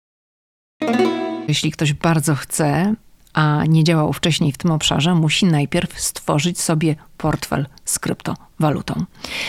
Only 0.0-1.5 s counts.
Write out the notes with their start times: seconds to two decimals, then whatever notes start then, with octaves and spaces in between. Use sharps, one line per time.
0.82 D#4
0.87 A#3
0.93 B3
0.99 F#4
1.05 E4